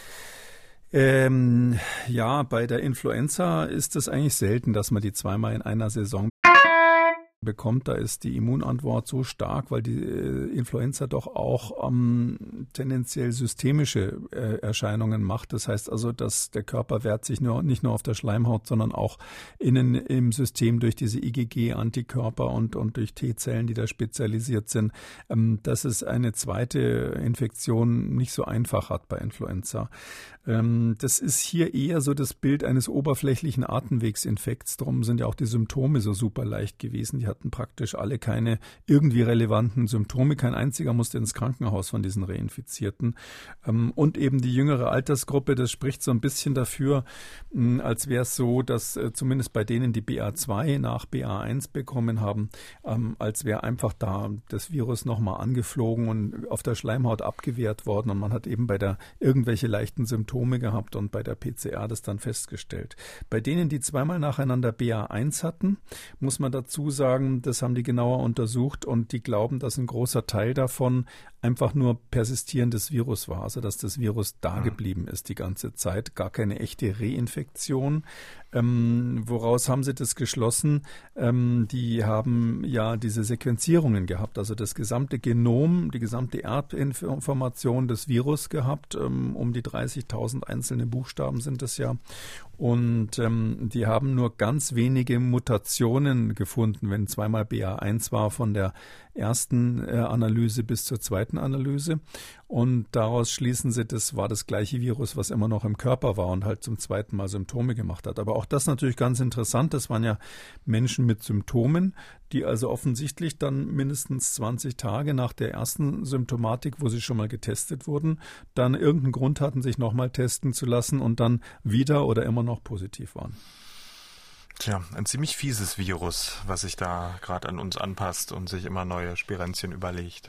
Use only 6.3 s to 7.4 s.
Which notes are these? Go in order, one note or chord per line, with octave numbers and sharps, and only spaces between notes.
F4
C#5
E4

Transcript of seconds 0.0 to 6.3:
Ähm, ja, bei der Influenza ist es eigentlich selten, dass man die zweimal in einer Saison